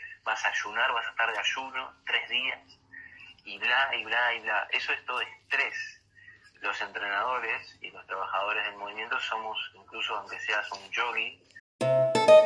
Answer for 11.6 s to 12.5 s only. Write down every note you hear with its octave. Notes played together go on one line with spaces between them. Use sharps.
C3
A4
D#5